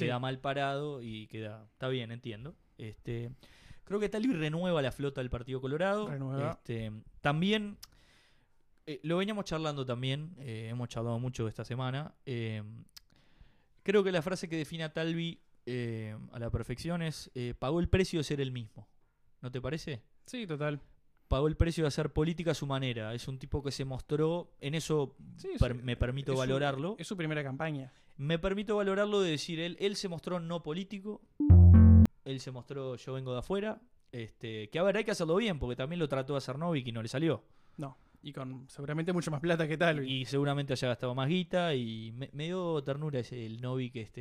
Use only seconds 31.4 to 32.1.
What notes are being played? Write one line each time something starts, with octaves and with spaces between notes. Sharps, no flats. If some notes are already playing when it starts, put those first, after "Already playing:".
Already playing: D4
F2
A3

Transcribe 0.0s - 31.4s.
Queda mal parado y queda. Está bien, entiendo. Este, creo que Talvi renueva la flota del Partido Colorado. Renueva. Este, también. eh, lo veníamos charlando también. eh, hemos charlado mucho esta semana. eh, creo que la frase que define a Talvi eh, a la perfección es: pagó el precio de ser el mismo. ¿No te parece? Sí, total. Pagó el precio de hacer política a su manera. Es un tipo que se mostró, en eso Sí, per- sí, me permito es su- valorarlo. Es su primera campaña. Me permito valorarlo de decir, él, él se mostró no político,